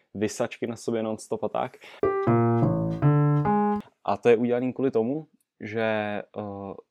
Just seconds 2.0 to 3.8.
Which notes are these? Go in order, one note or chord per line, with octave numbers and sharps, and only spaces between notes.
G4
A#2
A1
D3
G#3